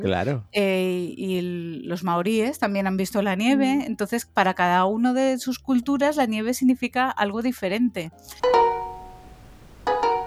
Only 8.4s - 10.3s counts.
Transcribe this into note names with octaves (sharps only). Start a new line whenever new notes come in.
B4
F#4 A#4
G#4 B4
F#4 A#4